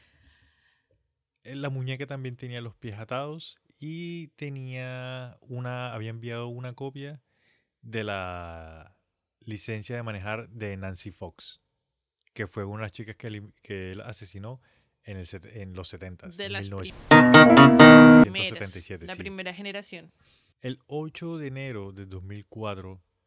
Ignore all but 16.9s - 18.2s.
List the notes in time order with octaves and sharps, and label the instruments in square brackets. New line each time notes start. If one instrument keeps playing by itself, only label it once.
[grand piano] B2 [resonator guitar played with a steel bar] D#3
[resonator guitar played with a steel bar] D#3
[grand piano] A#3 E4
[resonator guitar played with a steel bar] C#3
[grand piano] B2 [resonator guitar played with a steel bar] D#3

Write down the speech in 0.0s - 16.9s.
La muñeca también tenía los pies atados y tenía una, había enviado una copia de la licencia de manejar de Nancy Fox, que fue una de las chicas que, él- que él asesinó en, el, en los 70, De en las primeras.